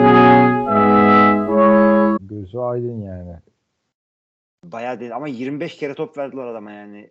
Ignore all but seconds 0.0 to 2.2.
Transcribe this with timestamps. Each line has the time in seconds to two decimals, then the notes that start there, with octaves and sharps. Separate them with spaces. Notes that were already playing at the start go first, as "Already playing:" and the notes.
Already playing: B2 F#3 C#4 G#4
0.67 G#2 G#3 B3 G#4 E5
1.47 G#3 E4 G#4 C#5